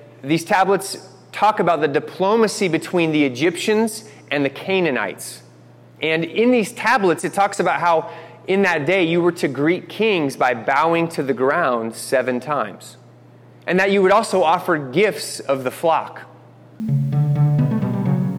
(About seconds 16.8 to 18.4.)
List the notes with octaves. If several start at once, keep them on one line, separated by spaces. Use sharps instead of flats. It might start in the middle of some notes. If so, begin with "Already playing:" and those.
Already playing: A3
C#3
D3
D3
B2 B3
A3
B2 G3
G3
C#3 F#3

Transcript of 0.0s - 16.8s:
these tablets talk about the diplomacy between the Egyptians and the Canaanites. And in these tablets, it talks about how in that day you were to greet kings by bowing to the ground seven times. And that you would also offer gifts of the flock